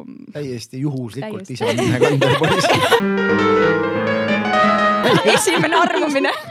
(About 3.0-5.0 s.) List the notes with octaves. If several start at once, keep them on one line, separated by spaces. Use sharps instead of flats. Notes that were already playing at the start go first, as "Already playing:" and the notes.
Already playing: G3
A#4
G#2 A#4
A4
B4
E3 A#4
C5
A2
C#5
G#3 D5
F#5
D#5
G#3 E5
D#5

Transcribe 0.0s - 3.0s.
täiesti juhuslikult Täiesti. isa nime kandja poiss.